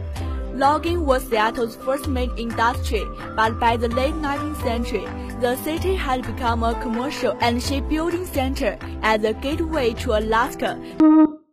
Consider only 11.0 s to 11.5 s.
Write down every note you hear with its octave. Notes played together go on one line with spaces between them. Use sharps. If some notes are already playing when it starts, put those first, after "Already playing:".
Already playing: D#4